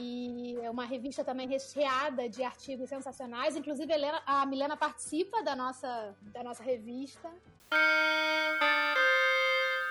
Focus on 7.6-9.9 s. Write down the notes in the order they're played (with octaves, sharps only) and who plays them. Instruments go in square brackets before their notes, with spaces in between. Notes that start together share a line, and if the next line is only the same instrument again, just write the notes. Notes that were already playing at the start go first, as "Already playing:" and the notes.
[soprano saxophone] D#4 [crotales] F6 G6 C#7
[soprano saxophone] D4 [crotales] D#6 A6 C#7
[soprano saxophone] C5 [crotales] D#6 G6